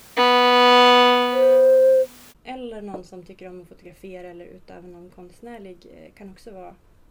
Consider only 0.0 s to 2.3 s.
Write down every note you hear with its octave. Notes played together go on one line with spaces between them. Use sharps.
B3
C5